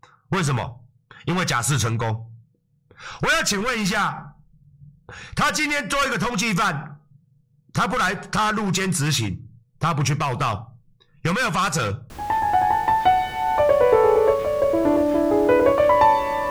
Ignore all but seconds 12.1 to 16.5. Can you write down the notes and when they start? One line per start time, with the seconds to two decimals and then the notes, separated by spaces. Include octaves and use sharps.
12.19 G#5
12.30 A5
12.42 G#5
12.53 F#5
12.61 G#5
12.71 A5
12.88 A5
13.05 F#5
13.58 D5
13.69 C#5
13.81 B4
13.92 A4
14.04 G#4
14.16 A4
14.28 C#5
14.45 D5
14.62 C#5
14.73 E4
14.85 D4
14.96 D4
15.14 E4
15.31 G#4
15.49 B4
15.60 B4
15.66 C#5
15.78 D5
15.89 B5
16.01 A5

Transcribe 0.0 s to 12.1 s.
为什么？因为假释成功。我要请问一下，他今天做一个通缉犯，他不来他入监执行，他不去报道，有没有罚则？